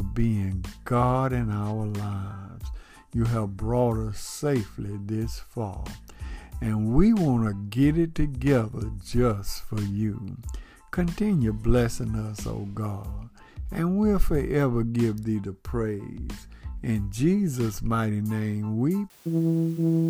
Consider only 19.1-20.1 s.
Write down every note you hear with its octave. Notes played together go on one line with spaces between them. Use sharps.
E3
E3